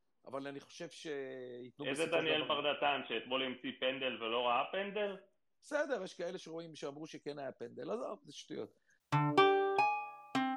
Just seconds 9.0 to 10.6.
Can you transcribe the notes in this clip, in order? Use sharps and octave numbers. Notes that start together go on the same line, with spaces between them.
D3
G4
G#5
C4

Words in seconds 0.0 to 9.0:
אבל אני חושב שייתנו איזה דניאל בר נתן שאתמול המציא פנדל ולא ראה פנדל? בסדר, יש כאלה שרואים שאמרו שכן היה פנדל, עזוב, זה שטויות.